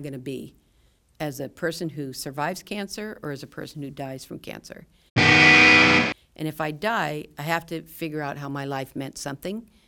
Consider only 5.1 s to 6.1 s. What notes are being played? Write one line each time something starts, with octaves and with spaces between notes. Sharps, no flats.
D#3 B3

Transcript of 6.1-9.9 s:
And if I die, I have to figure out how my life meant something